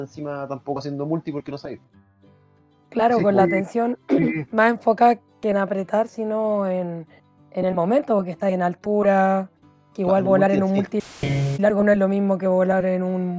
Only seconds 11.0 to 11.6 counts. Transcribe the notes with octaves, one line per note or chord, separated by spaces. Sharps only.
C#3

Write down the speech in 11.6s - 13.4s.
largo no es lo mismo que volar en un